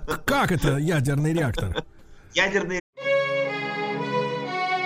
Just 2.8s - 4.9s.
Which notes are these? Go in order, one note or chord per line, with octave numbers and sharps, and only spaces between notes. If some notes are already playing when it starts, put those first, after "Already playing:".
C#3 E3 G#3 C#5
G#4
B4
F#4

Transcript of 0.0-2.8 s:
Как это ядерный реактор? Ядерный